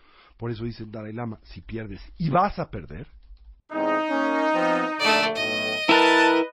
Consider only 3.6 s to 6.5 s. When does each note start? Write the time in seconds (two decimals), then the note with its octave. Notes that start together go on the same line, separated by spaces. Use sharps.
3.73 E2 C3 G#3 D#4
4.09 A#3 C#4
4.53 F3 B3 C4
4.99 A#1 D3 A3 D5
5.35 B1 A2 D#5
5.89 E4 A#4 B4 A5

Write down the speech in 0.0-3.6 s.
Por eso dice el Dalai Lama, si pierdes y vas a perder,